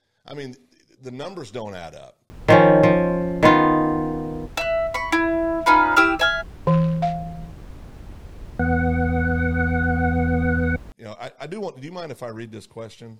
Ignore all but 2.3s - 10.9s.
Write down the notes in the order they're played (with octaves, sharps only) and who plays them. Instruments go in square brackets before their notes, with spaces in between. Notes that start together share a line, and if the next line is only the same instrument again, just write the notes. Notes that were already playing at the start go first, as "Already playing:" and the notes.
[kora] D#3 F3 C#4
F3
D#3 B3 F4
[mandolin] E5 F#6
B5 C#6
E4
C#4 D#4 F4 B4
E4 G4 E6 F6
E5 G#5 F6
[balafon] E3
F5
[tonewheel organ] E2 B3 F#5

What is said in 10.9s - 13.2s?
You know, I, I do want. Do you mind if I read this question?